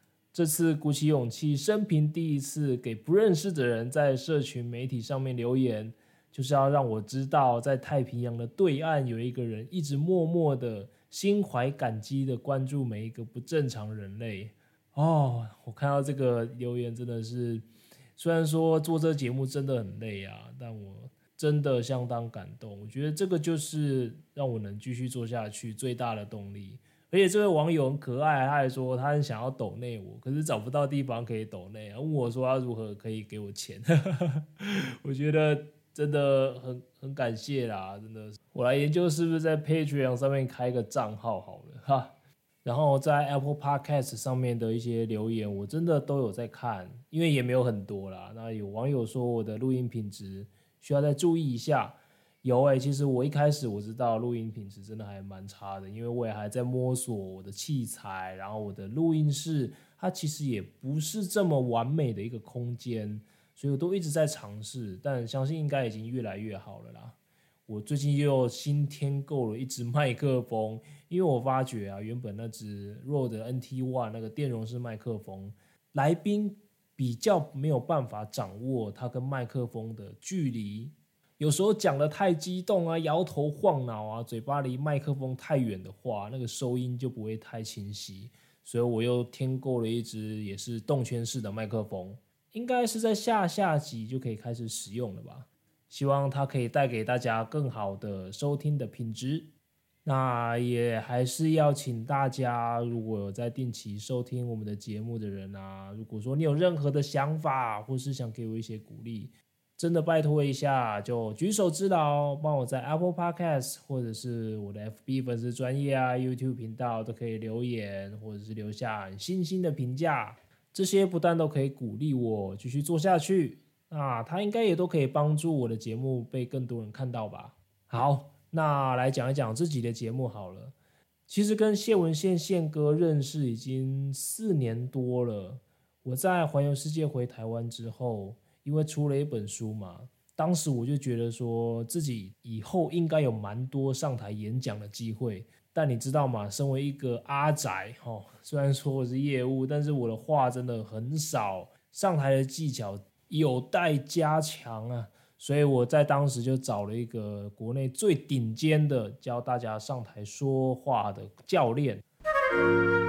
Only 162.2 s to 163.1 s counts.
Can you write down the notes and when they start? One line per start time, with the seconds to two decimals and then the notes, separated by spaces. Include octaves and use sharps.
162.25 D#5
162.34 C#5
162.41 C5
162.50 G#2 F3 A#3 C#4 F4 A#4